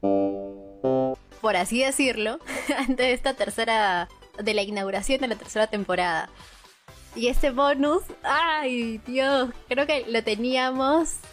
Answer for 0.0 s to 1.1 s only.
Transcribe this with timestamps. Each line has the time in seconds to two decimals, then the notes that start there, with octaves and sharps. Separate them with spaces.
0.03 G2
0.84 C3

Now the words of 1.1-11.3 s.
por así decirlo, antes de esta tercera, de la inauguración de la tercera temporada. Y este bonus, ay Dios, creo que lo teníamos